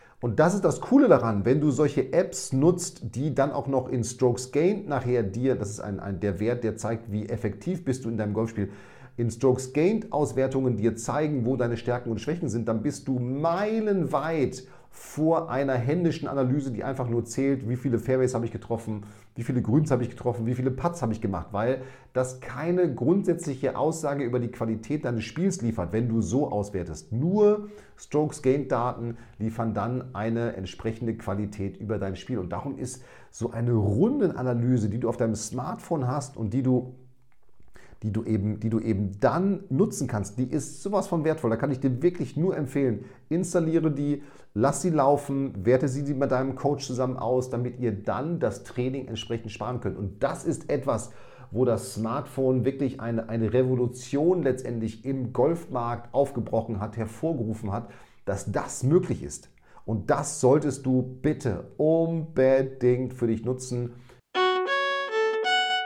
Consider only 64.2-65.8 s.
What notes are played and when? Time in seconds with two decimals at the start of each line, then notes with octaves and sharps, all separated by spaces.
64.35 F#4
64.68 C#5
65.10 A4
65.45 F#5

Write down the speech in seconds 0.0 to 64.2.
und das ist das Coole daran, wenn du solche Apps nutzt, die dann auch noch in Strokes Gained nachher dir, das ist ein, ein, der Wert, der zeigt, wie effektiv bist du in deinem Golfspiel, in Strokes Gained Auswertungen dir zeigen, wo deine Stärken und Schwächen sind, dann bist du meilenweit vor einer händischen Analyse, die einfach nur zählt, wie viele Fairways habe ich getroffen, wie viele Grüns habe ich getroffen, wie viele Putts habe ich gemacht, weil das keine grundsätzliche Aussage über die Qualität deines Spiels liefert, wenn du so auswertest. Nur Strokes Gained Daten liefern dann eine entsprechende Qualität über dein Spiel und darum ist so eine Rundenanalyse, die du auf deinem Smartphone hast und die du die du eben, die du eben dann nutzen kannst, die ist sowas von wertvoll. Da kann ich dir wirklich nur empfehlen, installiere die, lass sie laufen, werte sie mit deinem Coach zusammen aus, damit ihr dann das Training entsprechend sparen könnt. Und das ist etwas, wo das Smartphone wirklich eine, eine Revolution letztendlich im Golfmarkt aufgebrochen hat, hervorgerufen hat, dass das möglich ist. Und das solltest du bitte unbedingt für dich nutzen.